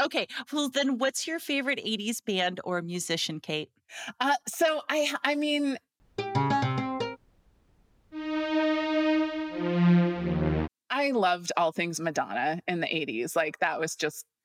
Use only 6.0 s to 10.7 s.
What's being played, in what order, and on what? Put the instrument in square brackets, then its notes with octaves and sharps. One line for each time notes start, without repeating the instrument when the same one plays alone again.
[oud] G4
C#3
C#4
C3
C4
A#4
[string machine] D#4
F3
D#2